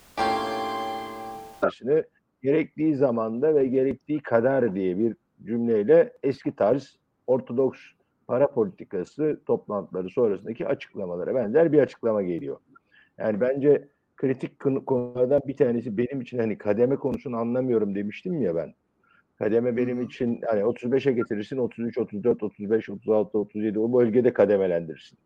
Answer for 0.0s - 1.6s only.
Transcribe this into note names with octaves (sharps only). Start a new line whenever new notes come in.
A2 A#3 C#4 D4 F4 G4 G5 C6